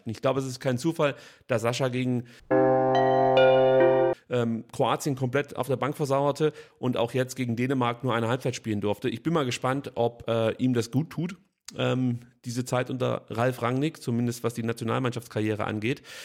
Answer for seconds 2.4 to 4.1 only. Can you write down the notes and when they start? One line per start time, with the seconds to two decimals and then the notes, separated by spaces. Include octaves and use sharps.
2.51 C3 D#4
2.95 F5
3.37 C5
3.80 F4